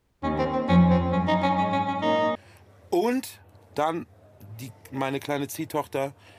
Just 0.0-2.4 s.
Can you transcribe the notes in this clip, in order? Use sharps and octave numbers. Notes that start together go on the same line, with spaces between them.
D#2 D#3 C#4
C4
C4
F2 F3 C#4
C4
F#2 F#3 C#4
D#4
C#4
G#2 G#3 C#4
C#4
C#4
A#2 A#3 D#4